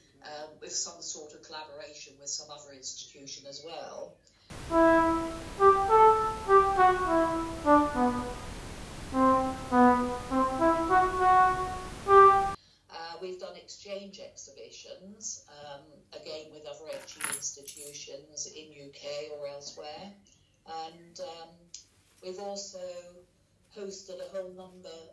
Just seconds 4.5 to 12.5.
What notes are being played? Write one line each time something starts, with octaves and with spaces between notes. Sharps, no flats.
E4
G4
A4
G4
F#4
E4
D4
B3
C4
B3
C4
E4
F#4
F#4
G4